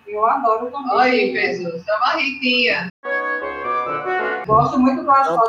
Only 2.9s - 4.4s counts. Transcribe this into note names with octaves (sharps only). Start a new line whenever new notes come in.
B3 C#4 D#4 C#5
C#2 C5 C#5
B2 D6
F2 A#2 D3 F#5 E6
F#4
A3 B3 C#4 D4 F4 F#4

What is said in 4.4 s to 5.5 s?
Gosto muito do asfalto.